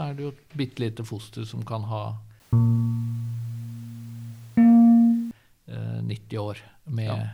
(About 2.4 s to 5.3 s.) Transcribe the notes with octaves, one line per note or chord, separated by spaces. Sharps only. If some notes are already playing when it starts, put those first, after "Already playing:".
A#2
A#3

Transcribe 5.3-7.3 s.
eh, 90 år med ja.